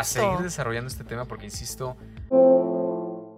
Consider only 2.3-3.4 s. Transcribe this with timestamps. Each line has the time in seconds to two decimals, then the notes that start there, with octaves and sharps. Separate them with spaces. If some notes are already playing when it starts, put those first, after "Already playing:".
Already playing: A2 F3 C4